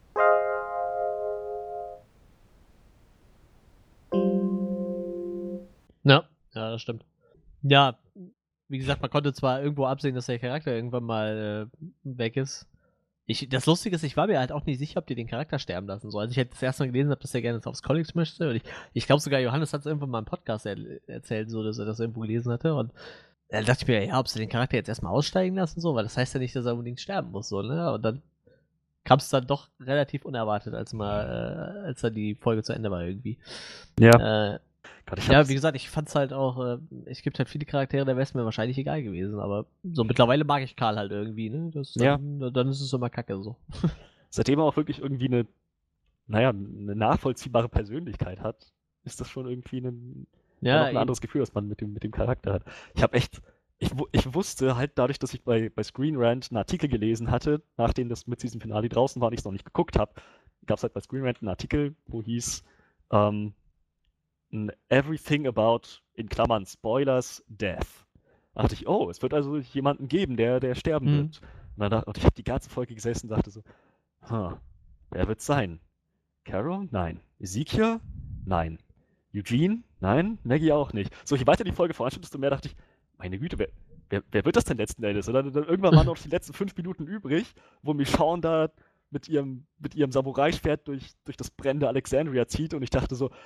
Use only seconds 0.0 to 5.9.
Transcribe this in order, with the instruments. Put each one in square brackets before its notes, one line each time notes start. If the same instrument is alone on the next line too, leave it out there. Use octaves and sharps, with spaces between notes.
[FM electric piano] G#4 C5 D#5 F5
F#3 G3 F4 C5